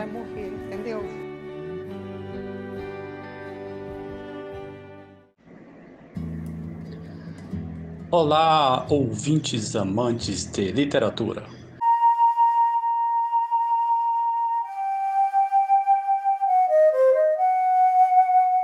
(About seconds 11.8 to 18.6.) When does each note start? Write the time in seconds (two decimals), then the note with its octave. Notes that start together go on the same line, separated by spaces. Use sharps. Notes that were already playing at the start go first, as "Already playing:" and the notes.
Already playing: A#5
12.78 A#5
14.63 G5
16.46 F#5
16.69 D#5
16.92 C5
17.14 D#5
17.37 F#5